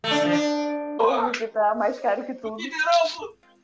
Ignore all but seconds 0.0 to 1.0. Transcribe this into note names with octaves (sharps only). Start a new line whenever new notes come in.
A3
D4
A3
F3
D4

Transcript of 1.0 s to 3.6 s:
Ovo, que tá mais caro que O tudo. Kinder Ovo!